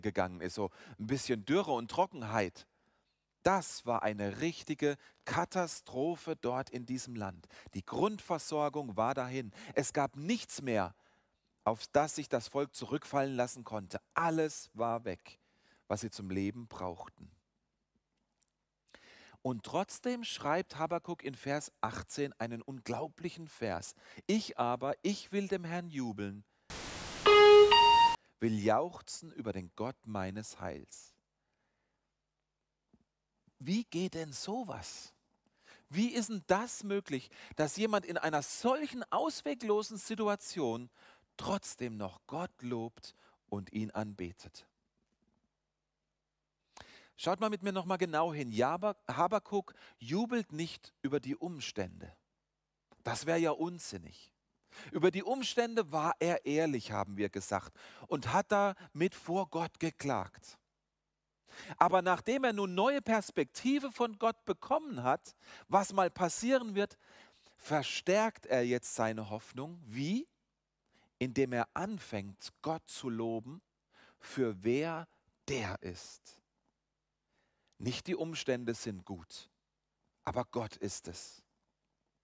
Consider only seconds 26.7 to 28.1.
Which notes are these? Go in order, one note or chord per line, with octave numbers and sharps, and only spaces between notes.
G#4
A#5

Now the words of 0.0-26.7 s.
gegangen ist, so ein bisschen Dürre und Trockenheit. Das war eine richtige Katastrophe dort in diesem Land. Die Grundversorgung war dahin. Es gab nichts mehr, auf das sich das Volk zurückfallen lassen konnte. Alles war weg, was sie zum Leben brauchten. Und trotzdem schreibt Habakuk in Vers 18 einen unglaublichen Vers. Ich aber, ich will dem Herrn jubeln,